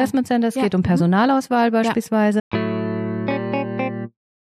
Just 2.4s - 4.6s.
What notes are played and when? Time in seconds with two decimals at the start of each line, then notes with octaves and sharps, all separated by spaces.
2.53 A2 F#3 A3
3.28 A#2 G3 C#4
3.53 C#4
3.79 C4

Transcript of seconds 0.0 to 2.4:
Assessment Centers, es ja. geht um mhm. Personalauswahl beispielsweise.